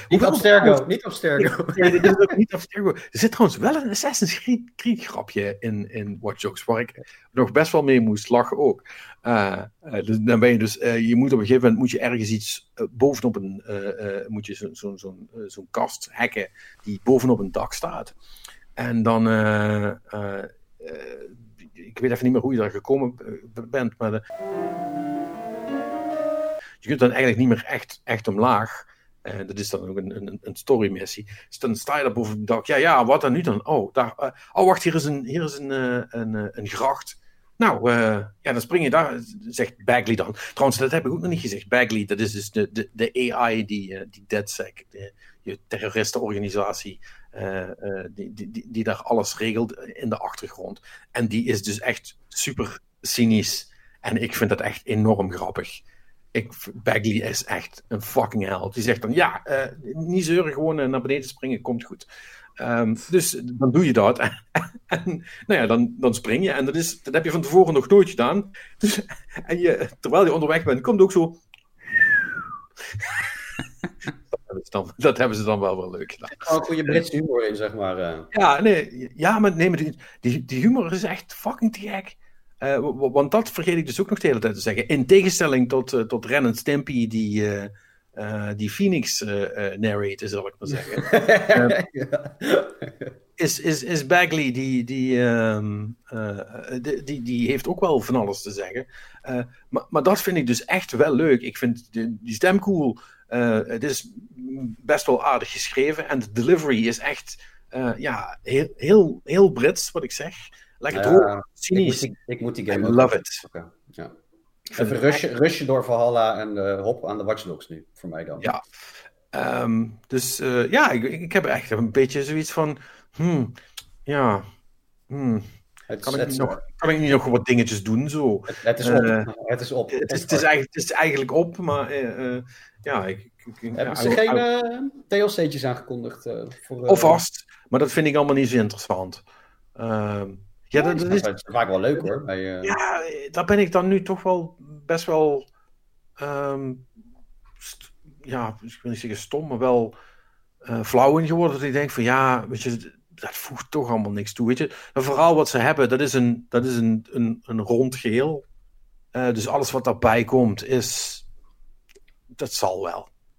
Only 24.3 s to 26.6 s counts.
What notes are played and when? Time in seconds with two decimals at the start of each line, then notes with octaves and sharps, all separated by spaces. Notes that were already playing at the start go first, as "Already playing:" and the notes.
Already playing: E5
24.39 G3
24.52 F3
24.58 E3 F5
24.77 D3
24.96 D3 F5
25.15 E3
25.21 F5
25.34 A3
25.47 E5
25.53 A#3
25.68 C#4
25.72 D4 F5
25.92 D#4
26.09 D4 D#5